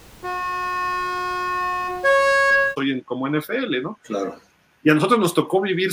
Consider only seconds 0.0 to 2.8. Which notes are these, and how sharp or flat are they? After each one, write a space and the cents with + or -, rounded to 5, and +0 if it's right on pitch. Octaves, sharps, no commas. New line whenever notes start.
F#4 -40
C#5 -10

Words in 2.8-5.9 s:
hoy en, como NFL, ¿no? Claro. Y a nosotros nos tocó vivir